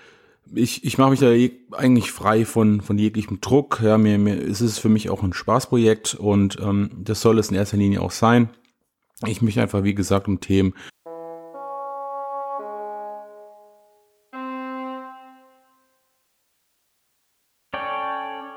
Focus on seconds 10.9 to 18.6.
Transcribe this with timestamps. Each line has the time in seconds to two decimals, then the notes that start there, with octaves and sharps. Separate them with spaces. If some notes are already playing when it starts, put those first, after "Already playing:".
11.06 E3
11.54 C#4
12.59 G#3
14.34 C4
17.74 C#4 A4 C#5 D5 G5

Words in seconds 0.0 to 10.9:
ich, ich mache mich da eigentlich frei von, von jeglichem Druck. Ja, mir, mir ist es für mich auch ein Spaßprojekt und ähm, das soll es in erster Linie auch sein. Ich möchte einfach, wie gesagt, um Themen